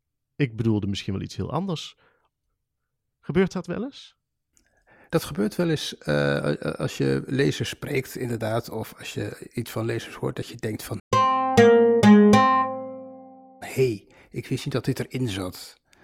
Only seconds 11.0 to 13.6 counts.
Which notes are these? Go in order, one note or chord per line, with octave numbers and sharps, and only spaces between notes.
C4
A#3
G#3
C4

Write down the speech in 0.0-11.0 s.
Ik bedoelde misschien wel iets heel anders. Gebeurt dat wel eens? Dat gebeurt wel eens uh, als je lezers spreekt, inderdaad. Of als je iets van lezers hoort, dat je denkt van...